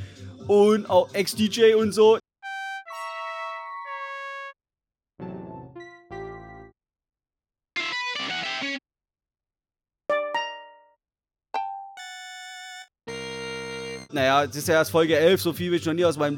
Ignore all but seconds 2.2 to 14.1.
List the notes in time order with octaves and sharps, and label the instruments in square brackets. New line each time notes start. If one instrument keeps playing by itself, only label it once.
[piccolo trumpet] G5
[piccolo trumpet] E5 [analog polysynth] A#5 C#6 B6
[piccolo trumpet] C#5
[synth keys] A1 E2 C3 F#3 A5
F4 B6
A1 F4 G4 B6
[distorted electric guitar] F4 E5
B4
C3 D5
E3 F#5
E5 G5
C#4
[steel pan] D5
A#5
[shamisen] G5 A5
[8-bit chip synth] F#5 A6
[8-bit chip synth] C2 C7 [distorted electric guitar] A#4